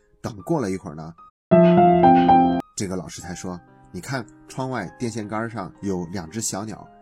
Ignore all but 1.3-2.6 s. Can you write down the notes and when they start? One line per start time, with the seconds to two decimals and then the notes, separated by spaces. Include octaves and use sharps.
1.51 F3 E5
1.77 F3 F5
2.03 C4 G5
2.28 C4 G5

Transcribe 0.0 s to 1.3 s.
等过了一会儿呢，